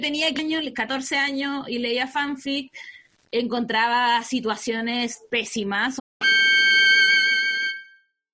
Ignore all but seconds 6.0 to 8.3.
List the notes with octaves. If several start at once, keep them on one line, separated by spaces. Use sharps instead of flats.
G6 C#7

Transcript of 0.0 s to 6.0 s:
tenía años, 14 años y leía fanfic encontraba situaciones pésimas,